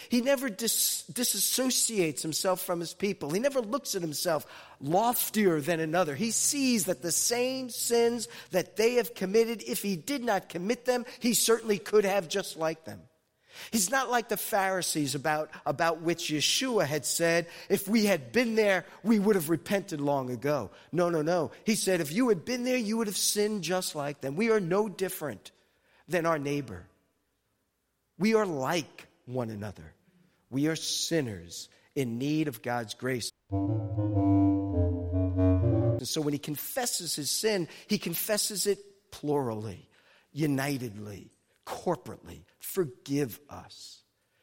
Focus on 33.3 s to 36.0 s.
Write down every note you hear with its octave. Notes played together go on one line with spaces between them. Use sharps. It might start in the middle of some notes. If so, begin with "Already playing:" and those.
G2
A2
G#2
G2
F2
F#2
F#2
A#2
A2
A#2